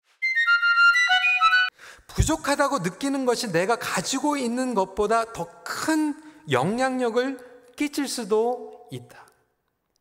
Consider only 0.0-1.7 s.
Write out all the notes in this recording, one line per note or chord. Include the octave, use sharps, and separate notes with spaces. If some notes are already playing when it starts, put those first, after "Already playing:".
C7
A#6
F6
F6
F6
B6
F#5
D#7
E6
F#6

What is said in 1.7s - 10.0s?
부족하다고 느끼는 것이 내가 가지고 있는 것보다 더 큰 영향력을 끼칠 수도 있다.